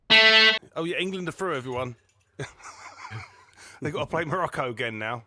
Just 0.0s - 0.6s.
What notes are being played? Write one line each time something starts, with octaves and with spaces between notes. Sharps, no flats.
A3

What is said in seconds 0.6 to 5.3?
Oh yeah, England are through, everyone. They've got to play Morocco again now.